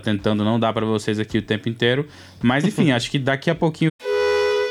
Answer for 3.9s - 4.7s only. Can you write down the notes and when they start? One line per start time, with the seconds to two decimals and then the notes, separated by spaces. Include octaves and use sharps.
4.05 G#4 B4